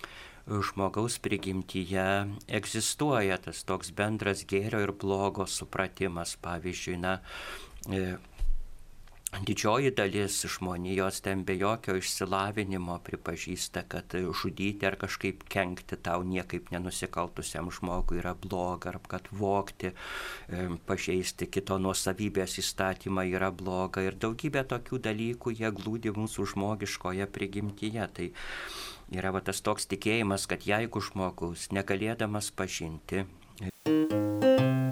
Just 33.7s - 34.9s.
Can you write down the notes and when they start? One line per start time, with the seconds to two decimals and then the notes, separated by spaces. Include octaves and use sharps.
33.86 D#3
34.10 G#2
34.42 C4
34.58 C3